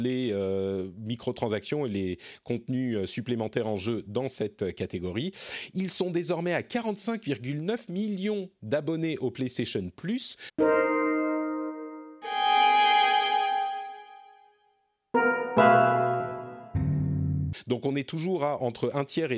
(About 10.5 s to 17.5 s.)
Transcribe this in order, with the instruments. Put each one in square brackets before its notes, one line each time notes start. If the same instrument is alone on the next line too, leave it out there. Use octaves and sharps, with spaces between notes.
[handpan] D#4 A#4 C5
[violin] G#4 G5
[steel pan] B3 A#4
[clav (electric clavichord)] B2 E5 F5 [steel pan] A3 G#4 B4
[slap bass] F#2 D3 C4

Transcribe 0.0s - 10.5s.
les euh, microtransactions et les contenus euh, supplémentaires en jeu dans cette catégorie. Ils sont désormais à 45,9 millions d'abonnés au PlayStation Plus,